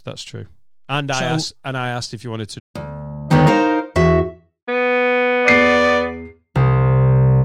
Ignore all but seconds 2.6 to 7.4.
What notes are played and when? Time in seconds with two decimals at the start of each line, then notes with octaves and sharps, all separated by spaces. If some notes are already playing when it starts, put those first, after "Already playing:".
2.75 D2
3.30 D#2 D3 D#3 B3 D#4 G5
3.47 D#4 A#4 C5 F5
3.96 E2 F#4 E5
4.69 B3
5.47 E2 D5 C7 D#7
6.55 C2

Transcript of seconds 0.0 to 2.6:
that's true. And I asked and I asked if you wanted to